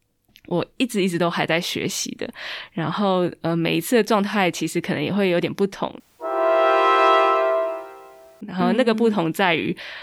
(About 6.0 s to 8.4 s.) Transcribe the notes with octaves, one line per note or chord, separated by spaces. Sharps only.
E4 F4 G4 A#4 C5 E5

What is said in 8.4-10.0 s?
然后那个不同在于